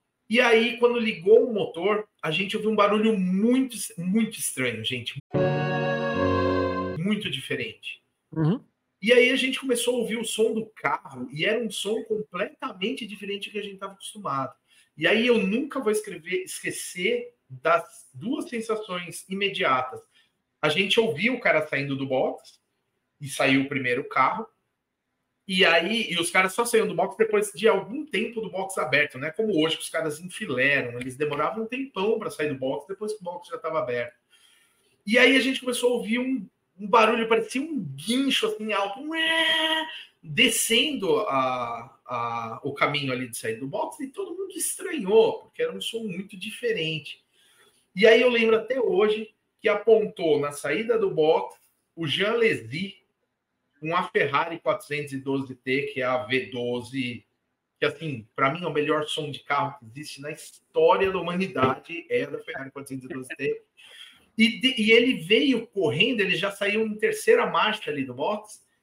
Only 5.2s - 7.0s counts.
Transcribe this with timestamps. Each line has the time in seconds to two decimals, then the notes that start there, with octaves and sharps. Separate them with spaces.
5.34 D3 F#3 A#3 F#4 C#5
6.15 F#2 C5